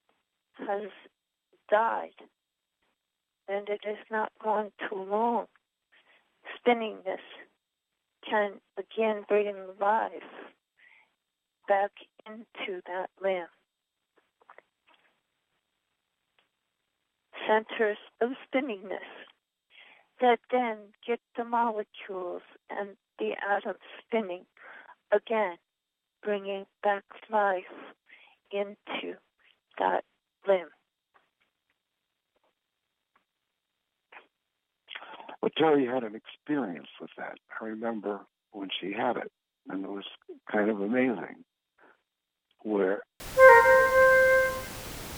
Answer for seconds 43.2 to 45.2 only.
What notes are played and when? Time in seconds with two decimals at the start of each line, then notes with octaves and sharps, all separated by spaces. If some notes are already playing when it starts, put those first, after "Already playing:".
43.37 C5
43.49 A#4
43.62 C5
43.89 C5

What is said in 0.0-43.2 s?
has died and it is not gone too long, spinning this can again bring life back into that limb. Centers of spinningness that then get the molecules and the atoms spinning again, bringing back life into that limb. But Terry had an experience with that. I remember when she had it, and it was kind of amazing, where